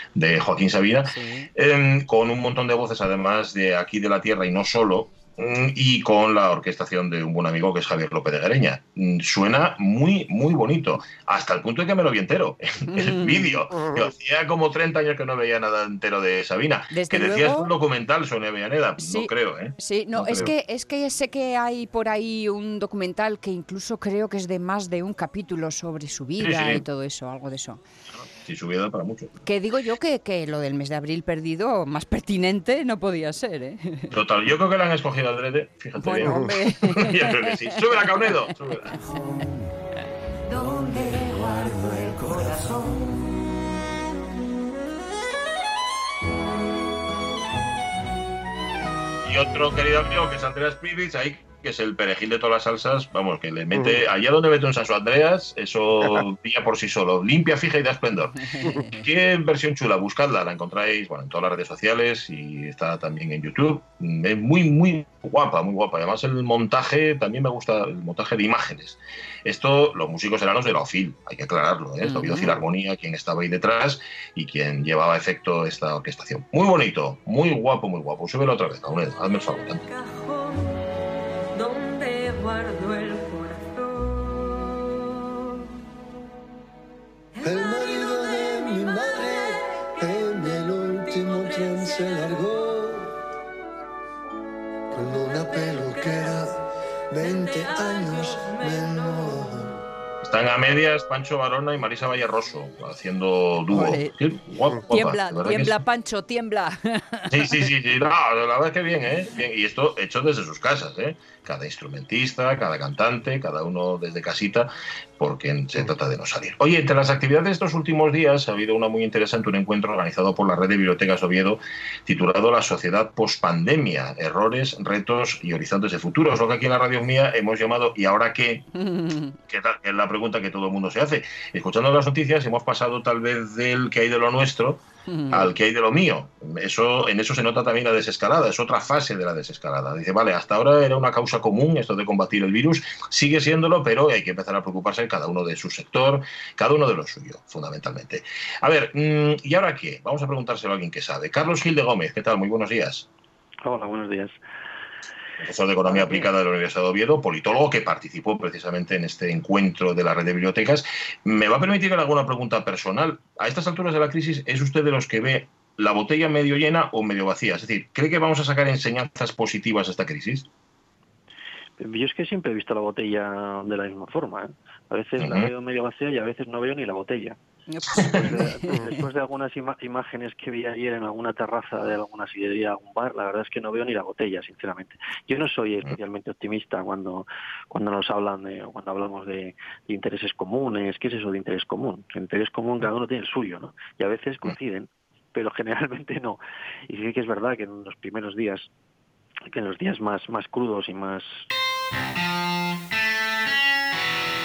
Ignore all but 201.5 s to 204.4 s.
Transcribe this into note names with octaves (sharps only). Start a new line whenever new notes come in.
C5
C2
F3
A3
C#4
E3 F#4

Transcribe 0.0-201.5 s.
de Joaquín Sabina, Sí. em, con un montón de voces además de aquí de la tierra y no solo, y con la orquestación de un buen amigo que es Javier López de Gereña. Mm, Suena muy, muy bonito, hasta el punto de que me lo vi entero en el Mm. vídeo. Yo hacía como 30 años que no veía nada entero de Sabina. Desde que decías luego- un documental, Sonia Villaneda, Sí. no creo, ¿eh? Sí, no, No es creo. que es que sé que hay por ahí un documental que incluso creo que es de más de un capítulo sobre su vida sí. y todo eso, algo de eso. Sí, su vida para mucho. Que digo yo que, que lo del mes de abril perdido, más pertinente no podía ser, ¿eh? Total, yo creo que la han escogido adrede, fíjate Bueno, bien. hombre. yo creo que sí. Súbela, Caunedo, súbela. ¿Dónde guardo el corazón? Y otro querido amigo que es Andreas Privitz, ahí que es el perejil de todas las salsas, vamos, que le mete, allá donde mete un saso a Andreas, eso pilla por sí solo, limpia, fija y da esplendor. Qué versión chula, buscadla, la encontráis bueno, en todas las redes sociales y está también en YouTube. Mm, Es muy, muy guapa, muy guapa. Además el montaje, también me gusta el montaje de imágenes. Esto, los músicos eran los de la OFIL, hay que aclararlo, ¿eh? Es la Oviedo Ujú. Filarmonía, quien estaba ahí detrás y quien llevaba a efecto esta orquestación. Muy bonito, muy guapo, muy guapo. Súbelo otra vez, Aunet, hazme el favor. canta. Cajón donde guardo Están a medias Pancho Barona y Marisa Vallarroso haciendo dúo. Guapa, Tiembla, tiembla, Pancho, tiembla. Sí, sí, sí, sí. No, la verdad es que bien, ¿eh? Bien. Y esto hecho desde sus casas, ¿eh? Cada instrumentista, cada cantante, cada uno desde casita, porque se trata de no salir. Oye, entre las actividades de estos últimos días ha habido una muy interesante, un encuentro organizado por la Red de Bibliotecas Oviedo, titulado La sociedad pospandemia, errores, retos y horizontes de futuro. Es lo que aquí en la radio mía hemos llamado ¿y ahora qué? que es la pregunta que todo el mundo se hace. Escuchando las noticias hemos pasado tal vez del que hay de lo nuestro al que hay de lo mío. Eso, en eso se nota también la desescalada, es otra fase de la desescalada. Dice, vale, hasta ahora era una causa común esto de combatir el virus, sigue siéndolo, pero hay que empezar a preocuparse cada uno de su sector, cada uno de lo suyo, fundamentalmente. A ver, mm, ¿y ahora qué? Vamos a preguntárselo a alguien que sabe. Carlos Gil de Gómez, ¿qué tal? Muy buenos días. Hola, buenos días. Profesor de Economía Aplicada de la Universidad de Oviedo, politólogo que participó precisamente en este encuentro de la red de bibliotecas. Me va a permitir que le haga una pregunta personal. A estas alturas de la crisis, ¿es usted de los que ve la botella medio llena o medio vacía? Es decir, ¿cree que vamos a sacar enseñanzas positivas de esta crisis? Yo es que siempre he visto la botella de la misma forma. ¿eh? A veces la Ujú. veo medio vacía y a veces no veo ni la botella. Después de, después de algunas ima- imágenes que vi ayer en alguna terraza de alguna sillería, algún bar, la verdad es que no veo ni la botella, sinceramente. Yo no soy especialmente optimista cuando cuando nos hablan de, o cuando hablamos de, de intereses comunes. ¿Qué es eso de interés común? El interés común cada uno tiene el suyo, ¿no? Y a veces coinciden, pero generalmente no. Y sí que es verdad que en los primeros días que en los días más más crudos y más